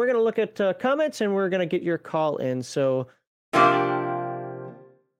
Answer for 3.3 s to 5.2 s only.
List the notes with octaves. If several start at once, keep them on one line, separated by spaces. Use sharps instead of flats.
C3 F3 A#3 D4 G4